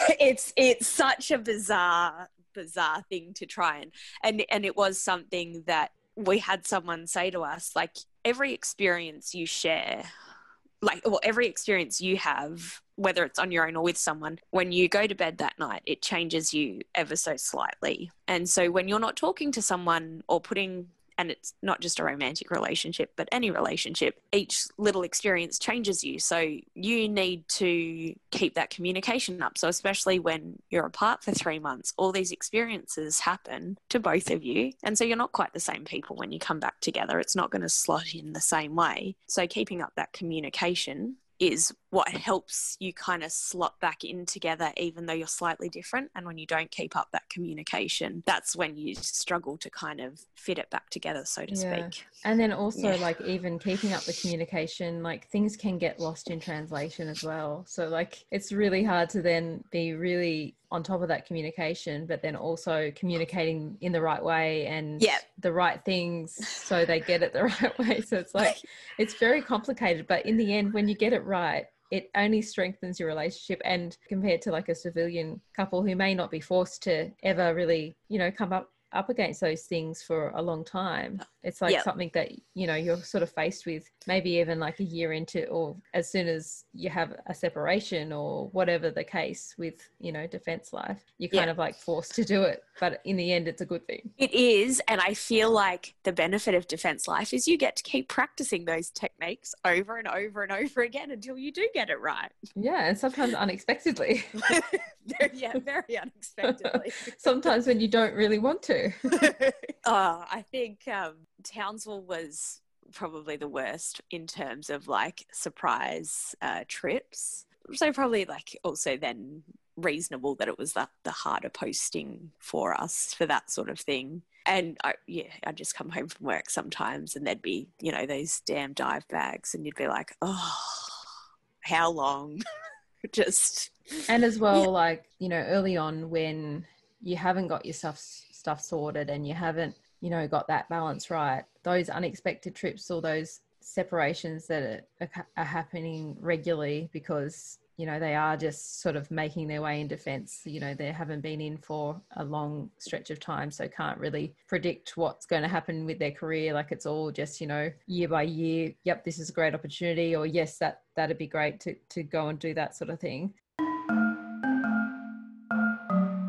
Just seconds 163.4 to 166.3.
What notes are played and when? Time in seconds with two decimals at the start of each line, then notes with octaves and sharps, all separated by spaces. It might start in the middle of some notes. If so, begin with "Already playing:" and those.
163.59 D#4
163.89 A3
164.43 C4
164.64 A3
165.51 A3
165.90 F#3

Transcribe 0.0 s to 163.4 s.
it's it's such a bizarre bizarre thing to try and and and it was something that we had someone say to us like every experience you share like well every experience you have whether it's on your own or with someone when you go to bed that night it changes you ever so slightly. And so when you're not talking to someone or putting and it's not just a romantic relationship, but any relationship, each little experience changes you. So you need to keep that communication up. So, especially when you're apart for three months, all these experiences happen to both of you. And so you're not quite the same people when you come back together. It's not going to slot in the same way. So, keeping up that communication is what helps you kind of slot back in together even though you're slightly different and when you don't keep up that communication that's when you struggle to kind of fit it back together so to yeah. speak and then also yeah. like even keeping up the communication like things can get lost in translation as well so like it's really hard to then be really on top of that communication but then also communicating in the right way and yep. the right things so they get it the right way so it's like it's very complicated but in the end when you get it right it only strengthens your relationship and compared to like a civilian couple who may not be forced to ever really you know come up up against those things for a long time it's like yep. something that you know you're sort of faced with maybe even like a year into or as soon as you have a separation or whatever the case with you know defense life you're kind yep. of like forced to do it. But in the end it's a good thing. It is and i feel like the benefit of defense life is you get to keep practicing those techniques over and over and over again until you do get it right. Yeah and sometimes unexpectedly. Yeah very unexpectedly. Sometimes when you don't really want to oh i think um Townsville was probably the worst in terms of like surprise uh, trips. So probably like also then reasonable that it was the, the harder posting for us for that sort of thing. And I, yeah, I'd just come home from work sometimes and there'd be, you know, those damn dive bags and you'd be like, oh, how long? just. And as well, yeah. like, you know, early on when you haven't got your stuff, stuff sorted and you haven't you know got that balance right those unexpected trips or those separations that are, are, happening regularly because you know they are just sort of making their way in defense you know they haven't been in for a long stretch of time so can't really predict what's going to happen with their career. Like it's all just you know year by year yep this is a great opportunity or yes that that'd be great to to go and do that sort of thing.